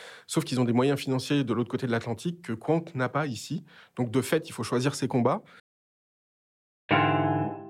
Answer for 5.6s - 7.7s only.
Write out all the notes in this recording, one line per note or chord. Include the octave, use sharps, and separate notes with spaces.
G#2 D3 E3 E4 F4 G4